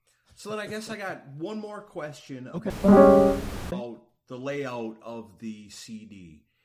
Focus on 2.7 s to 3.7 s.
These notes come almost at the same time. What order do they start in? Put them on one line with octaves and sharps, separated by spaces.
G3 G#3 G4 C#4